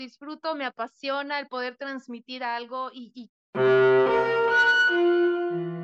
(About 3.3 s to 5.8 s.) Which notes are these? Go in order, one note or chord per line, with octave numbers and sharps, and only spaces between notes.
C3
A#4
F#6
F4
E3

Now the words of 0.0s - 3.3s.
disfruto, me apasiona el poder transmitir algo y, y